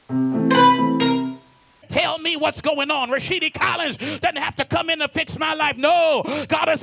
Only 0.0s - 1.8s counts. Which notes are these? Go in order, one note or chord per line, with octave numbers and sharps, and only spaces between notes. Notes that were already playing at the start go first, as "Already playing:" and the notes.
C3
E3 A3 C4
C5
C3 B4
E3 A3 C4
C3 A#4